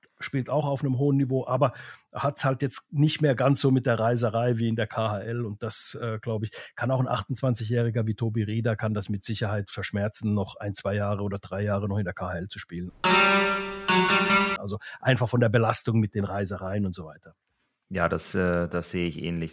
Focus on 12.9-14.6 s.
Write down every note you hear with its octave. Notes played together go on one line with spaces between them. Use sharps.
F#3
G3
F#3
G3
G3